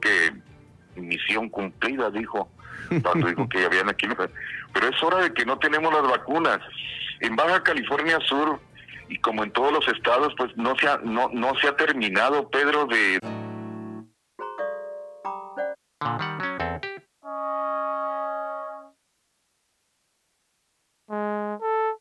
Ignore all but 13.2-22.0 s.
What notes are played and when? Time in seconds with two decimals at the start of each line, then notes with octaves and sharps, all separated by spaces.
13.22 A2 E3 F#3 A3 D4 D#5
14.39 F#4 G#4 C5 A#5 C6
14.58 A4 D5 E5 F5 C#6 D#6
15.25 G4 G5 A#5 B5 D6 D#6
15.57 C#4 C5 D5 F#5
16.01 A#2 D3
16.19 D#3 G3 F#5
16.40 F#3 C#4
16.60 E2 C4 A4
16.83 G4
17.25 C#4 D#5
21.11 G#3
21.61 A4